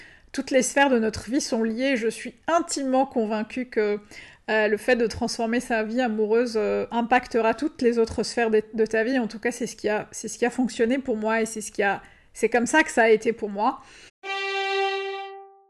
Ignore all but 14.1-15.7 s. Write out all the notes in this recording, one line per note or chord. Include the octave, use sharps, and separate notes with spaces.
G4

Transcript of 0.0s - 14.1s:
toutes les sphères de notre vie sont liées. Je suis intimement convaincue que euh, le fait de transformer sa vie amoureuse euh, impactera toutes les autres sphères de, ta vie. En tout cas, c'est ce qui a, c'est ce qui a fonctionné pour moi et c'est ce qui a, c'est comme ça que ça a été pour moi.